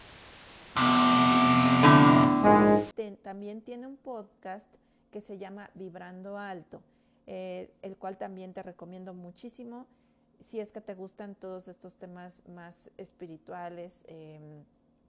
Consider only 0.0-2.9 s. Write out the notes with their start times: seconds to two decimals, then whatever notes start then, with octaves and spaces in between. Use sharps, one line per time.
0.77 F2 C3 B3
1.83 A2 D3
2.43 A#1 G#2 G#3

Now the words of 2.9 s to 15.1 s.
también tiene un podcast que se llama Vibrando Alto, eh, el cual también te recomiendo muchísimo si es que te gustan todos estos temas más espirituales, em,